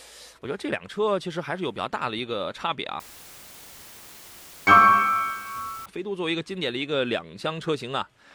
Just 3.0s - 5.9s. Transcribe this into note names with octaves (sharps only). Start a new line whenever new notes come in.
C#6 D6 E6 G6 C#7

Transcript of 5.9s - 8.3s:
飞度作为一个经典的一个两厢车型啊，